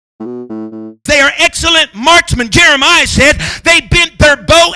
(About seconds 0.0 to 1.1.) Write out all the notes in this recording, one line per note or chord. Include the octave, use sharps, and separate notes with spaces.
A2
B2
A2
A2